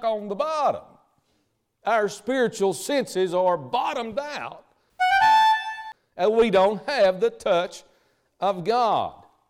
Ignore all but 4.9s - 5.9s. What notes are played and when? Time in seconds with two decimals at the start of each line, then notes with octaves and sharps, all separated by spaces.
5.00 F#5
5.11 G5
5.21 A5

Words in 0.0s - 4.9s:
on the bottom. Our spiritual senses are bottomed out,